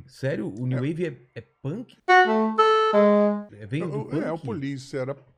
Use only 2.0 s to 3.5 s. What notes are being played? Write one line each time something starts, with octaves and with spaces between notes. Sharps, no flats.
F#4
A3
A4
G#3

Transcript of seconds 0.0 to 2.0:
Sério? O New Wave é, é punk?